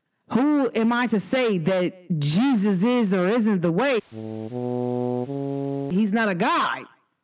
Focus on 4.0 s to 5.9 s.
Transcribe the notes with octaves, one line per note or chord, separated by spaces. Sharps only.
A2
B2
C#3